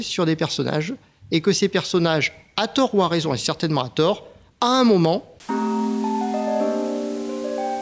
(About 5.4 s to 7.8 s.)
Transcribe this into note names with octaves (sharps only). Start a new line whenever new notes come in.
A3 C4 G4 A#5
A5
F#5
D#5
D5
A#3 D4 G4 C5
C5
C5
D5
G5